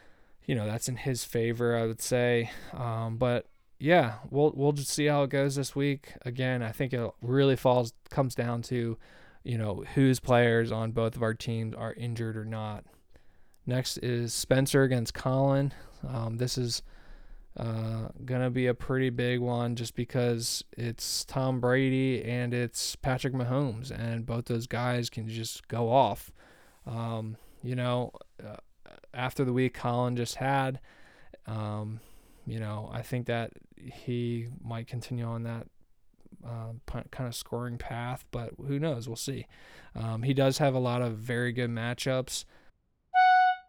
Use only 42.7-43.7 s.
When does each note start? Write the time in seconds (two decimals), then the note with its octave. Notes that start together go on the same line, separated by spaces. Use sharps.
43.14 F#5